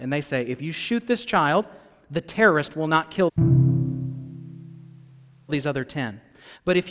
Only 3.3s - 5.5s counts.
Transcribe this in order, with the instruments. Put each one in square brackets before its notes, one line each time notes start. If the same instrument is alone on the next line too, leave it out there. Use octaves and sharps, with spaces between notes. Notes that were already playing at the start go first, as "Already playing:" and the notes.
[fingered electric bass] C3 E3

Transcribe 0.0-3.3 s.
and they say, if you shoot this child, the terrorist will not kill